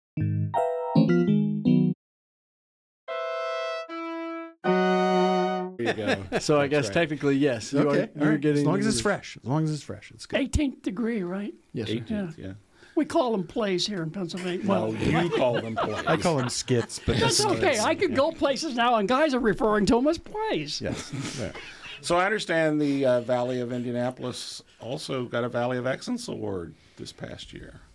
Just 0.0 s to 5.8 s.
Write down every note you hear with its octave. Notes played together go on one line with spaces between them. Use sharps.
G#2 D#3
B4 E5 F5 G5 A#5
D#3 E3 A3 C4 C#4
F3 B3 F4 F6 B6
D#3 G#3
D#3 F#3 B3
B4 C5 E5
E4
F#3 D#5 F#5